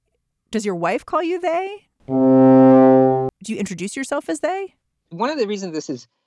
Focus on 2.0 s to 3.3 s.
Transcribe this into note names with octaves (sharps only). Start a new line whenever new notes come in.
C3